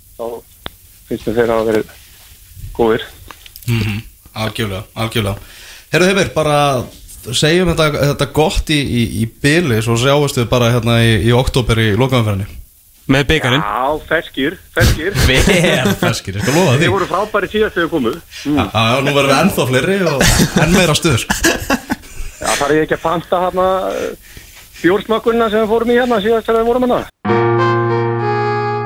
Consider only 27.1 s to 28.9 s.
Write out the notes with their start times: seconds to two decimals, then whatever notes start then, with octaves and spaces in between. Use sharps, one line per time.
27.25 G#2
27.29 A#2 A#4
27.59 C5
27.90 A#4
28.21 G#4